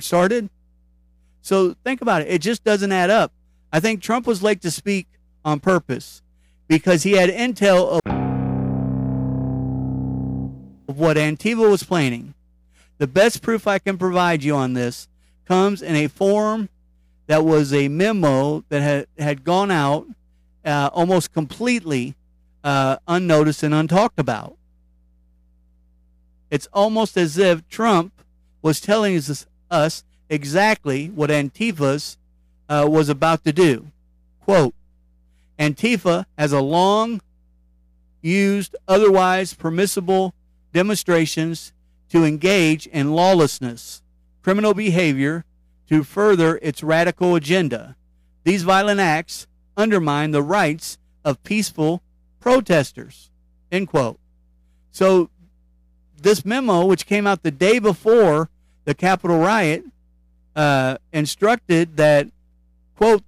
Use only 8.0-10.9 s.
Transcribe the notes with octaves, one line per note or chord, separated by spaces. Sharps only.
C2 G2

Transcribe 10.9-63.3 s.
of what Antifa was planning. The best proof I can provide you on this comes in a form that was a memo that had, had gone out uh, almost completely uh, unnoticed and untalked about. It's almost as if Trump was telling us, us exactly what Antifa's uh, was about to do. Quote, Antifa has a long used otherwise permissible demonstrations to engage in lawlessness, criminal behavior to further its radical agenda. These violent acts undermine the rights of peaceful protesters. End quote. So this memo, which came out the day before the Capitol riot, uh, instructed that, quote,